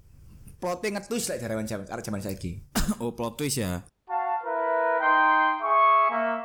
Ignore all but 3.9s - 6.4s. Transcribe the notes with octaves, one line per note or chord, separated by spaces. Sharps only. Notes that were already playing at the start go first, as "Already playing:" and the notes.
F#4 F5 A5
E4 A#4 B4
D#4 G5 C6
G#4 E5 C#6
A#3 E5